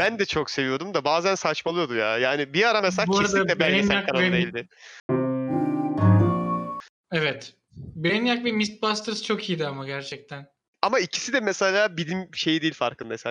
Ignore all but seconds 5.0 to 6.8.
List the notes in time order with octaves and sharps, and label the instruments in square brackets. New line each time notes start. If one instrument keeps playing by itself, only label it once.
[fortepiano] C3
[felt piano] D#3 D4 F4 [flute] G5
[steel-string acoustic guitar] G#2 C#3 F#3 [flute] C#6
[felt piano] A#1 F4 [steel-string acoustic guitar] D5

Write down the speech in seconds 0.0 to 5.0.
Ben de çok seviyordum da bazen saçmalıyordu ya. Yani bir ara mesela Bu kesinlikle belgesel kanalı değildi.